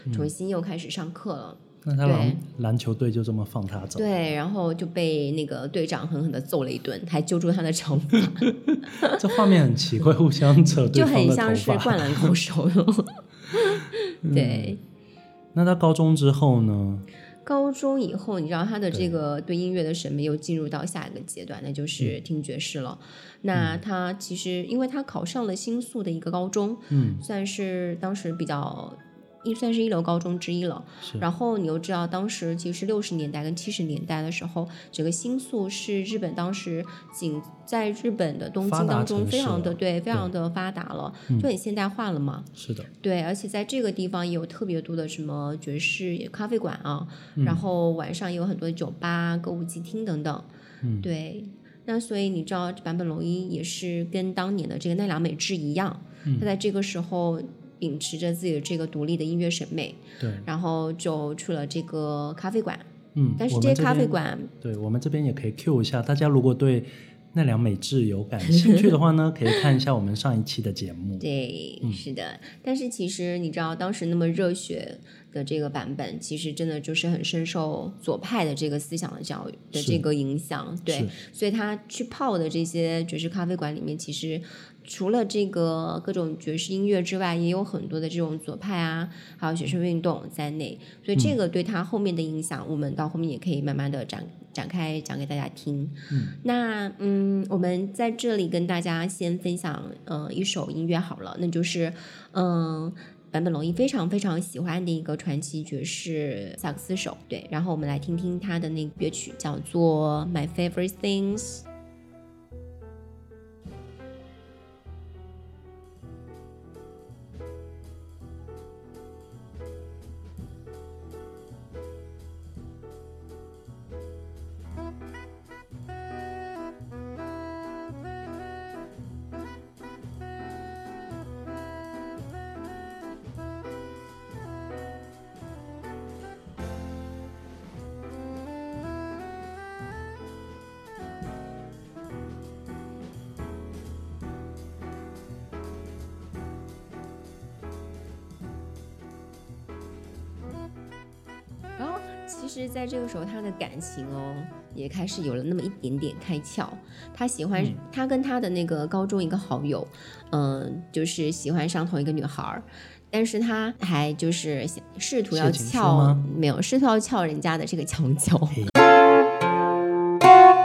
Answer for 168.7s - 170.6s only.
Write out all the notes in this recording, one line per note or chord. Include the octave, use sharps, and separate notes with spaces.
C#4 F4 A4
F3
F4 F#4